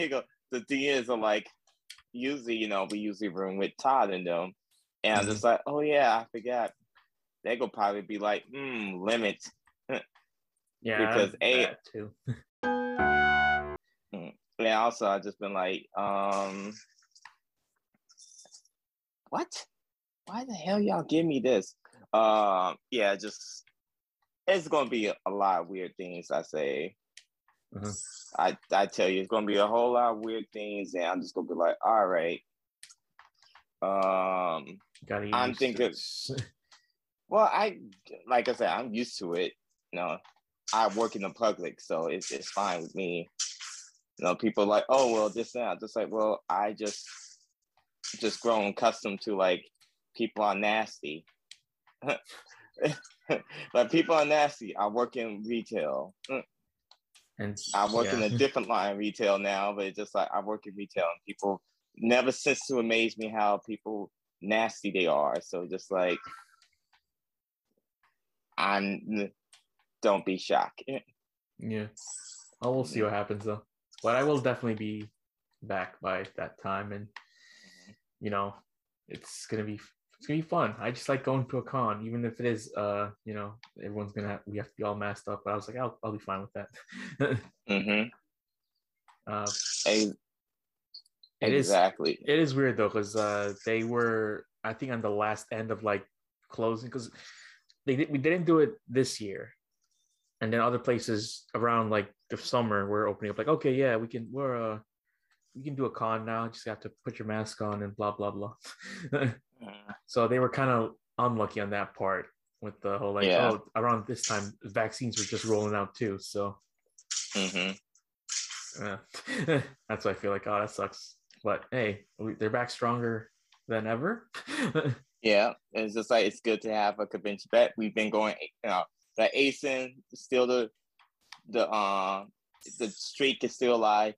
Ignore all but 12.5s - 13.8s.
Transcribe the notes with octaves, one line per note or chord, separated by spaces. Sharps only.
B3 G#5 G6
D2 F#5